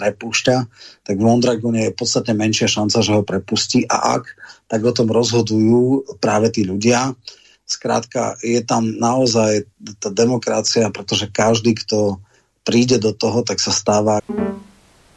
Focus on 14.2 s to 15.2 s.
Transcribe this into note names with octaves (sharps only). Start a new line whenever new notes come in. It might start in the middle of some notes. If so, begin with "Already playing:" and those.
G#3
G3 A3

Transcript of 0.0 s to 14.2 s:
prepúšťa, tak v Mondragone je podstatne menšia šanca, že ho prepustí. A ak, tak o tom rozhodujú práve tí ľudia. Skrátka, je tam naozaj tá demokracia, pretože každý, kto príde do toho, tak sa stáva